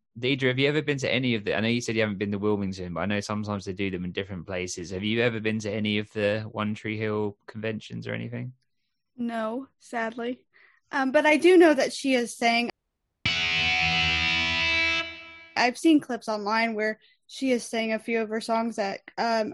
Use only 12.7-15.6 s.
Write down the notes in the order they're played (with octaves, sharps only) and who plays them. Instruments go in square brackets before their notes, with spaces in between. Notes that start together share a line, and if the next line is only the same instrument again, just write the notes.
[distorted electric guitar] E4 F#5